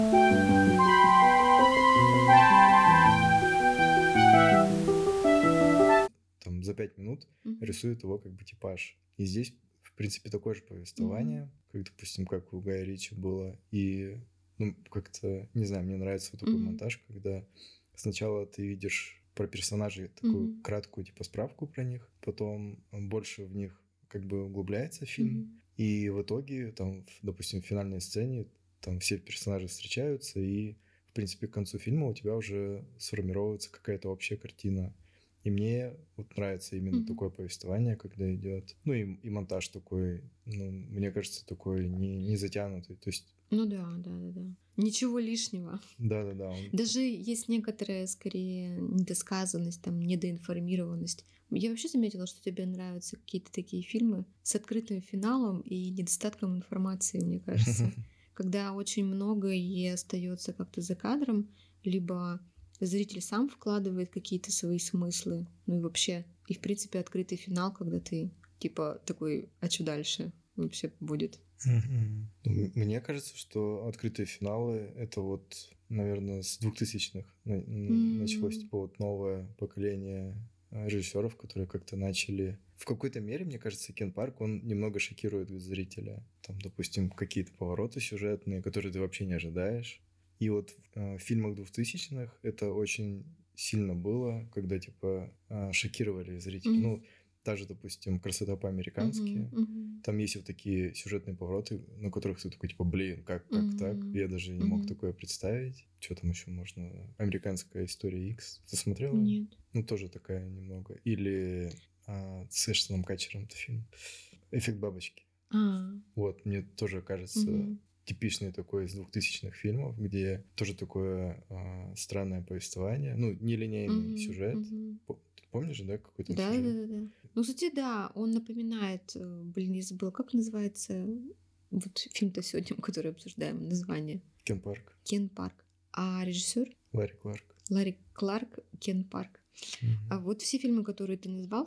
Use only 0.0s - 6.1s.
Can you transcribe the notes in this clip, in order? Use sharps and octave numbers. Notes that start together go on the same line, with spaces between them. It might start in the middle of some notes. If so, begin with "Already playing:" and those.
Already playing: A3
F#4 G5
G2
G2
F#3
C6
F#4 B5
F#3
B3
B3
C4 B5
C6
C4
B5
B2
C4
G5
C4 A5
G3
C4
E2
A2 G5
E3
F#4
B3
E3 G5
F#4 G5
A2 F#5
E3 E5
G3
E3
G4
G4
D4 E5
E3
D4
G4
A5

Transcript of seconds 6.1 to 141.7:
mm-hmm. там, за пять минут mm-hmm. рисуют его, как бы, типаж. И здесь, в принципе, такое же повествование, mm-hmm. как, допустим, как у Гая Ричи было, и, ну, как-то, не знаю, мне нравится вот такой mm-hmm. монтаж, когда сначала ты видишь про персонажей такую mm-hmm. краткую типа справку про них, потом больше в них как бы углубляется фильм, mm-hmm. и в итоге там, допустим, в финальной сцене там все персонажи встречаются, и в принципе к концу фильма у тебя уже сформировывается какая-то общая картина. И мне вот нравится именно mm-hmm. такое повествование, когда идет. Ну и, и монтаж такой, ну, мне кажется, такой не, не затянутый. То есть ну да, да, да, да. Ничего лишнего. Да, да, да. Он... Даже есть некоторая, скорее, недосказанность, там, недоинформированность. Я вообще заметила, что тебе нравятся какие-то такие фильмы с открытым финалом и недостатком информации, мне кажется. Когда очень много и остается как-то за кадром, либо зритель сам вкладывает какие-то свои смыслы, ну и вообще, и в принципе открытый финал, когда ты типа такой, а что дальше вообще будет? Мне кажется, что открытые финалы— это вот, наверное, с 2000-х началось типа вот новое поколение э, режиссеров, которые как-то начали... В какой-то мере, мне кажется, Кен Парк, он немного шокирует зрителя. Там, допустим, какие-то повороты сюжетные, которые ты вообще не ожидаешь. И вот э, в фильмах 2000-х это очень сильно было, когда, типа, э, шокировали зрителей. Mm-hmm. Ну, та же, допустим, красота по-американски. Uh-huh, uh-huh. Там есть вот такие сюжетные повороты, на которых ты такой, типа, блин, как, как uh-huh. так? Я даже не uh-huh. мог такое представить. Что там еще можно? Американская история X. Ты смотрела? Нет. Ну, тоже такая немного. Или а, с Эштоном Качером это фильм. Эффект бабочки. А. Вот, мне тоже кажется, uh-huh типичный такой из двухтысячных фильмов, где тоже такое э, странное повествование, ну, нелинейный mm-hmm, сюжет. Mm-hmm. Помнишь, да, какой-то да, сюжет? Да, да, да. Ну, кстати, да, он напоминает, э, блин, я забыла, как называется вот фильм-то сегодня, который обсуждаем, название. Кен Парк. Кен Парк. А режиссер? Ларри Кларк. Ларри Кларк, Кен Парк. А вот все фильмы, которые ты назвал,